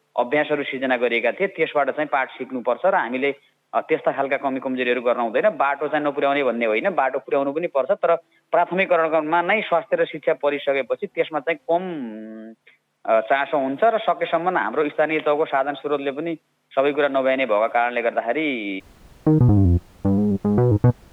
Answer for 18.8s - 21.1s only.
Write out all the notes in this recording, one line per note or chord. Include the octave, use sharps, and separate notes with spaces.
D#3
B2
G#2
G2
F2
G2
G#2
G2
G#2
B2
G#2
B2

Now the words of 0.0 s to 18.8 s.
अभ्यासहरू सिर्जना गरिएका थिए त्यसबाट चाहिँ पाठ सिक्नुपर्छ र हामीले त्यस्ता खालका कमी कमजोरीहरू गर्न हुँदैन। बाटो चाहिँ नपुर्याउने भन्ने होइन बाटो पुर्याउनु पनि पर्छ तर प्राथमिकरणमा नै स्वास्थ्य र शिक्षा परिसकेपछि त्यसमा चाहिँ कम चासो हुन्छ र सकेसम्म हाम्रो स्थानीय तहको साधन स्रोतले पनि सबै कुरा नभ्याइने भएको कारणले गर्दाखेरि